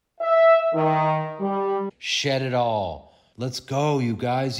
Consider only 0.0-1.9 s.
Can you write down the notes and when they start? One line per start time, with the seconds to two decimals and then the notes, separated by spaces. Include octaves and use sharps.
0.20 E5
0.73 D#3
1.40 G3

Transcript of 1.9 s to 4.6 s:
Shed it all. Let's go, you guys.